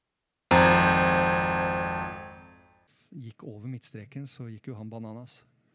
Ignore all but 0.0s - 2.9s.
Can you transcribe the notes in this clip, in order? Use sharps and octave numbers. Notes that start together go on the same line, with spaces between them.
G#1 F2 C5 A#5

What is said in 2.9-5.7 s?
gikk over midtstreken, så gikk jo han bananas.